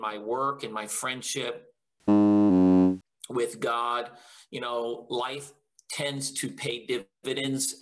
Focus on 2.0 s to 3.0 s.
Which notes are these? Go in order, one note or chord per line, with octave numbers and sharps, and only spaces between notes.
G#2
F#2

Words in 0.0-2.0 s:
my work, in my friendship